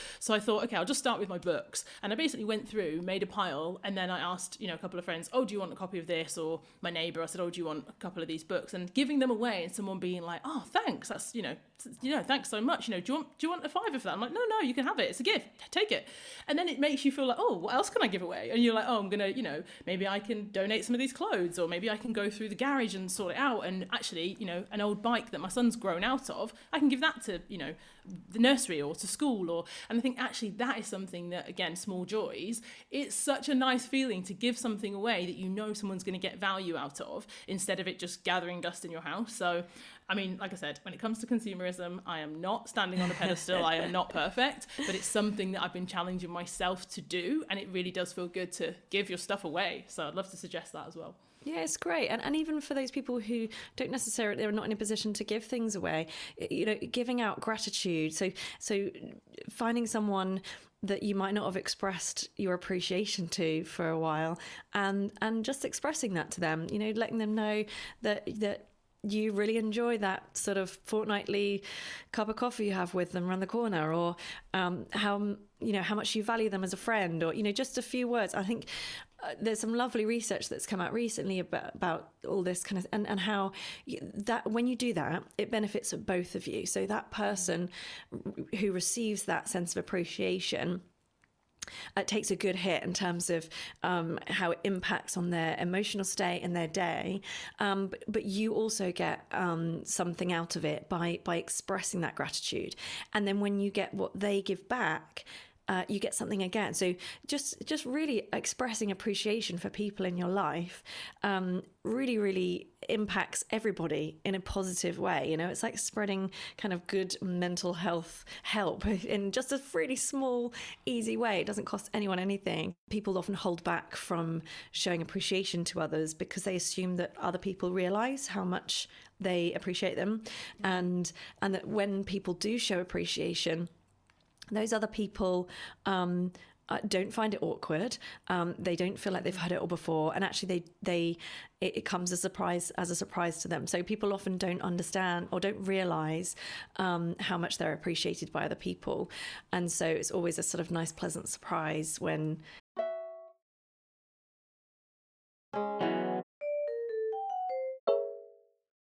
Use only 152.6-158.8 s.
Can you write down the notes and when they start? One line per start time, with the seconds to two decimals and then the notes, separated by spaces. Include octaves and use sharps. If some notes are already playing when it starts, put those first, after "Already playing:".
152.77 F#4 E5
155.53 G#3 C#4
155.81 E3 F#3 B3 C#4
156.41 D5
156.68 A#4
156.89 A4
157.12 G5
157.30 F#5
157.49 C5
157.87 G#4 A#4 C#5 E5